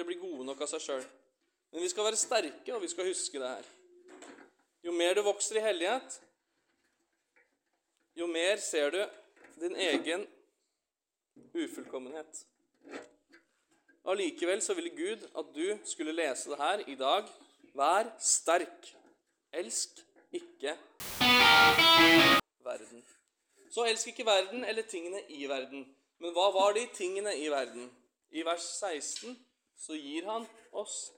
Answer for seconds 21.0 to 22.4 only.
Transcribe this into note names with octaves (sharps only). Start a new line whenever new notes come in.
B3
G4 A#4
E4
E3 E4
C#4 D#5